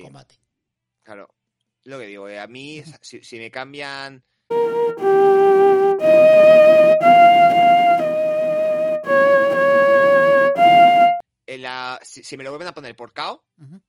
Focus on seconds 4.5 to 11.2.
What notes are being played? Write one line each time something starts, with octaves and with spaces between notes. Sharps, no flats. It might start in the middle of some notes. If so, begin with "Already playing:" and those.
Already playing: A#4
G4
D#5
F5
F5
D#5
C#5
C#5
F5